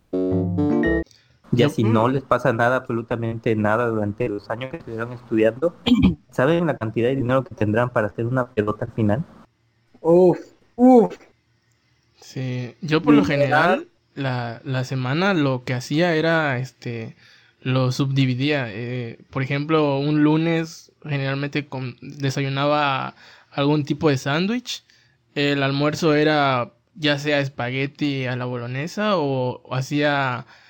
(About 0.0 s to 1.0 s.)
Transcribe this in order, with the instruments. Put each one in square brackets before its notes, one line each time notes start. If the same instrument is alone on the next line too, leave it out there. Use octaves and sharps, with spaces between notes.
[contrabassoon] F#2
[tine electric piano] G2 F3
[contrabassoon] D3
[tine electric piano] A#3 D4 F4
[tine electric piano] C2 A4 A#6 [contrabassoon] E3